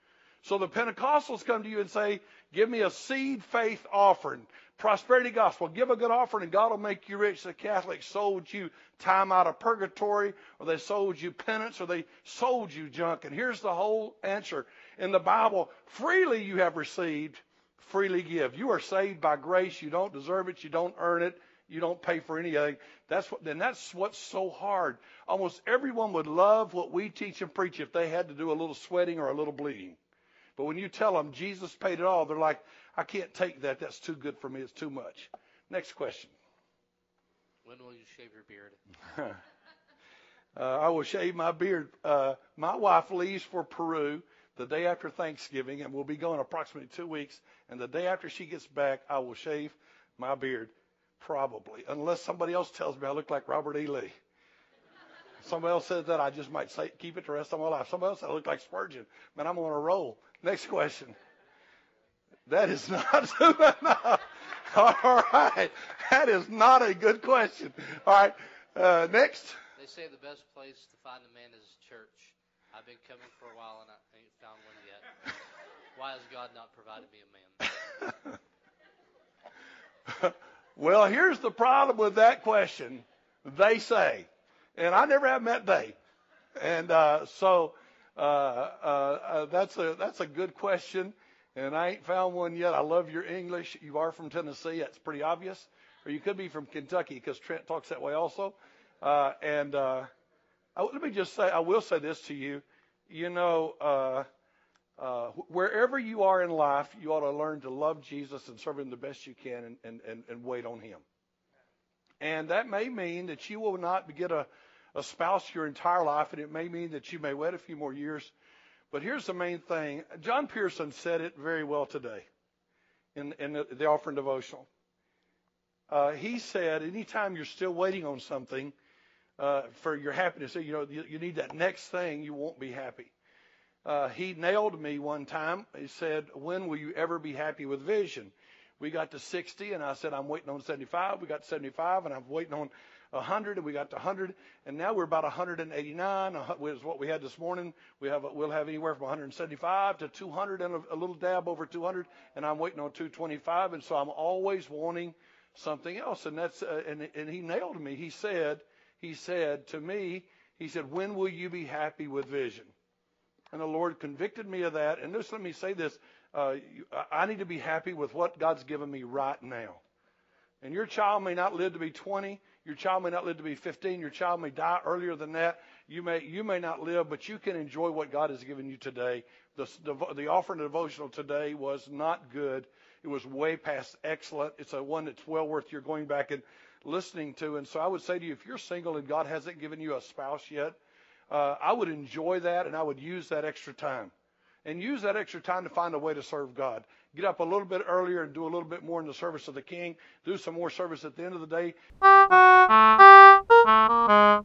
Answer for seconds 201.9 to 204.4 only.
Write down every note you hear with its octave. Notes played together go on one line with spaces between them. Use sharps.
G4
F#4
A3
G4
A#4
A3
A#3
G#3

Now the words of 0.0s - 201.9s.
So the Pentecostals come to you and say, give me a seed faith offering. Prosperity gospel. Give a good offering and God will make you rich. The Catholics sold you time out of purgatory or they sold you penance or they sold you junk. And here's the whole answer. In the Bible, freely you have received, freely give. You are saved by grace. You don't deserve it. You don't earn it. You don't pay for anything. That's what, and that's what's so hard. Almost everyone would love what we teach and preach if they had to do a little sweating or a little bleeding. But when you tell them Jesus paid it all, they're like, I can't take that. That's too good for me. It's too much. Next question. When will you shave your beard? uh, I will shave my beard. Uh, my wife leaves for Peru the day after Thanksgiving, and we'll be gone approximately two weeks. And the day after she gets back, I will shave my beard, probably, unless somebody else tells me I look like Robert E. Lee. Somebody else says that I just might say keep it the rest of my life. Somebody else said I look like Spurgeon. Man, I'm on a roll. Next question. That is not. All right. That is not a good question. All right. Uh, next. They say the best place to find a man is church. I've been coming for a while and I ain't found one yet. Why has God not provided me a man? well, here's the problem with that question. They say, and I never have met they, and uh, so uh, uh, uh, that's a that's a good question, and I ain't found one yet. I love your English. You are from Tennessee. That's pretty obvious, or you could be from Kentucky because Trent talks that way also. Uh, and uh, I, let me just say, I will say this to you. You know, uh, wherever you are in life, you ought to learn to love Jesus and serve Him the best you can, and, and, and, and wait on Him. And that may mean that you will not get a a spouse your entire life, and it may mean that you may wait a few more years. But here's the main thing. John Pearson said it very well today in, in the, the offering devotional. Uh, he said, anytime you're still waiting on something uh, for your happiness, you know, you, you, need that next thing, you won't be happy. Uh, he nailed me one time. He said, when will you ever be happy with vision? We got to 60, and I said, I'm waiting on 75. We got 75, and I'm waiting on 100, and we got to 100, and now we're about 189, which is what we had this morning. We have we'll have anywhere from 175 to 200 and a, a little dab over 200, and I'm waiting on 225, and so I'm always wanting something else, and that's uh, and and he nailed me. He said he said to me, he said, when will you be happy with vision? And the Lord convicted me of that. And just let me say this uh, I need to be happy with what God's given me right now. And your child may not live to be 20. Your child may not live to be 15. Your child may die earlier than that. You may, you may not live, but you can enjoy what God has given you today. The, the, the offering devotional today was not good. It was way past excellent. It's a one that's well worth your going back and listening to. And so I would say to you, if you're single and God hasn't given you a spouse yet, uh, I would enjoy that and I would use that extra time and use that extra time to find a way to serve God. Get up a little bit earlier and do a little bit more in the service of the King. Do some more service at the end of the day.